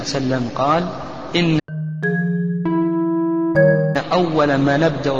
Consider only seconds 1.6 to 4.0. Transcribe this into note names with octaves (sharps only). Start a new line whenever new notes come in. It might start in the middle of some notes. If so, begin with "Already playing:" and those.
D#3
F3 G#4 G#6
E4
D#3 G3 C#5 G#6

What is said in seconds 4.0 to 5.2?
أول ما نبدأ